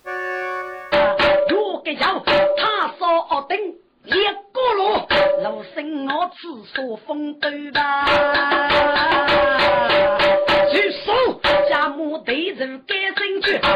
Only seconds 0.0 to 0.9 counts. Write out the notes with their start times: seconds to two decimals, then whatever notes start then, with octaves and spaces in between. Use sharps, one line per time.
0.06 F#4 C#5 D5